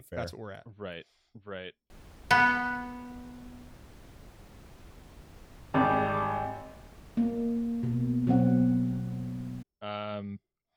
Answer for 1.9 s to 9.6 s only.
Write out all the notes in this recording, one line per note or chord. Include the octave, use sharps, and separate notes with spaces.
B3
G#1 G3
A#3
B2
B2 F#3 C4 F#5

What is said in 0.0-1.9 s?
Fair. That's what we're at. Right. Right.